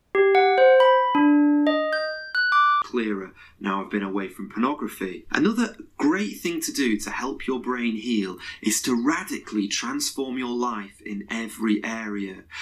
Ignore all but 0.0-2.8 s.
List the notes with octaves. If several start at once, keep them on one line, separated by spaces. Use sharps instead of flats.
G4
F#5
C5
B5
D4
D#5
G6
F#6
D6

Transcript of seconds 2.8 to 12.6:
clearer now I've been away from pornography. Another great thing to do to help your brain heal is to radically transform your life in every area.